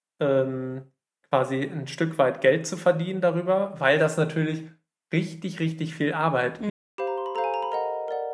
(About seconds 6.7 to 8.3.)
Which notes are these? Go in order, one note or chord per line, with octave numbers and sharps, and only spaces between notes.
G4 C5 F5 B5
A#5
C6
B5
A4 C5 F5 A#5
G#5
A#5
B5
A#4 D#5 F#5 A#5
A#4 D5 F#5